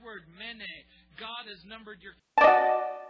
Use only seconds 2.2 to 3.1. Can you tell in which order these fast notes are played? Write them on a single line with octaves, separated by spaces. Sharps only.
A5 D5 D#5 F#4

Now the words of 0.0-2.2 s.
word. Mene, God has numbered your